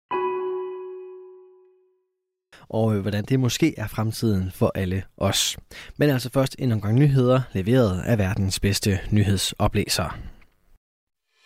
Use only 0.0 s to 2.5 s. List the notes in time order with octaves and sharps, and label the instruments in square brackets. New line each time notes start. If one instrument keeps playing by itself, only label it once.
[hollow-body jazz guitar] F#4 G#5 B5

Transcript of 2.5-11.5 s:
og hvordan det må måske er fremtiden for alle os. Men altså først en omgang nyheder, leveret af verdens bedste nyhedsoplæser.